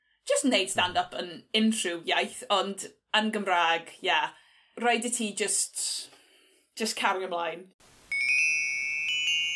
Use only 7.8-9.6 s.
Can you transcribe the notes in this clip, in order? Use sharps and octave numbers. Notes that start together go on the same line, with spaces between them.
C#7
D7
D#7
E7
F#7
F7